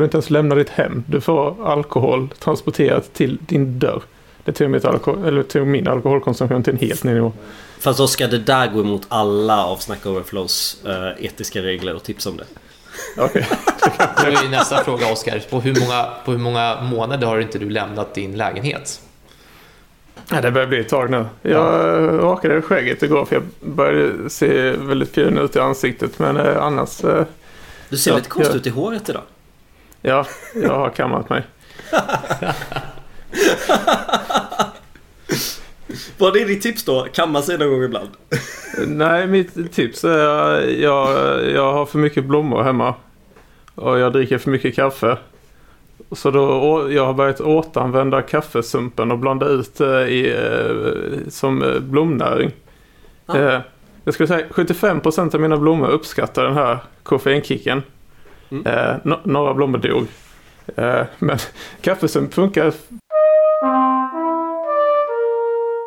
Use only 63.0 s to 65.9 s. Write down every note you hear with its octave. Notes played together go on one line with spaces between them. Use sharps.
D#5
C4
E4
D5
A#4